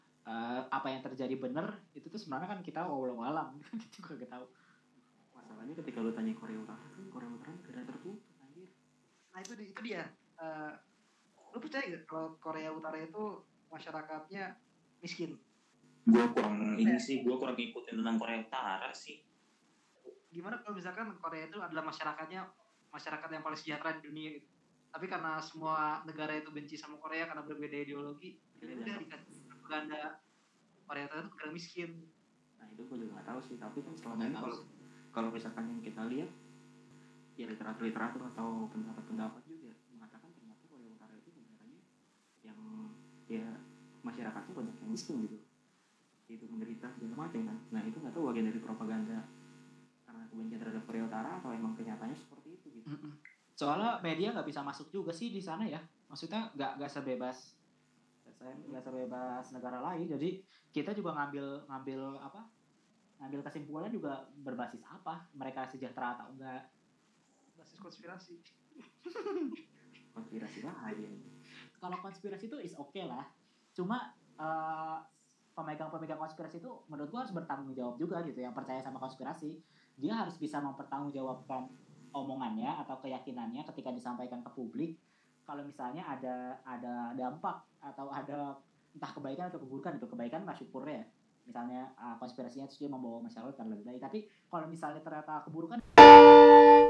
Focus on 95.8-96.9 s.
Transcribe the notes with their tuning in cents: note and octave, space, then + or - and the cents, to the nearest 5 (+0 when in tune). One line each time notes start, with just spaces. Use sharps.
D4 +0 A#4 +35 A5 -10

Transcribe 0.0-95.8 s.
eh, apa yang terjadi bener itu tuh sebenarnya kan kita walau alam kan kita juga gak tahu masalahnya ketika lu tanya Korea Utara kan Korea Utara negara tertutup anjir Nah itu itu dia. Uh, lu percaya gak kalau Korea Utara itu masyarakatnya miskin? gue kurang ini sih gue kurang ngikutin tentang Korea Utara sih Gimana kalau misalkan Korea itu adalah masyarakatnya masyarakat yang paling sejahtera di dunia gitu. Tapi karena semua negara itu benci sama Korea karena berbeda ideologi, ya udah dikasih propaganda Korea Utara itu negara miskin. nah itu gue juga nggak tahu sih tapi kan selama ini tahu kalau kalau misalkan yang kita lihat ya literatur literatur atau pendapat pendapat juga mengatakan ternyata Korea Utara itu negaranya yang ya masyarakatnya banyak yang miskin gitu. Itu menderita segala macam kan. Nah itu nggak tahu bagian dari propaganda karena kebencian terhadap Korea Utara atau emang kenyataannya seperti itu gitu. Soalnya media nggak bisa masuk juga sih di sana ya. Maksudnya nggak nggak sebebas nggak sebebas negara lain. Jadi kita juga ngambil ngambil apa ngambil kesimpulan juga berbasis apa? Mereka sejahtera atau enggak? Basis konspirasi. konspirasi bahaya kalau konspirasi itu is oke lah. Cuma eh, pemegang-pemegang konspirasi itu menurut gua harus bertanggung jawab juga gitu yang percaya sama konspirasi. Dia harus bisa mempertanggungjawabkan omongannya atau keyakinannya ketika disampaikan ke publik. Kalau misalnya ada ada dampak atau ada entah kebaikan atau keburukan itu kebaikan syukurnya ya. Misalnya uh, konspirasinya terus dia membawa masyarakat ke lebih baik tapi kalau misalnya ternyata keburukan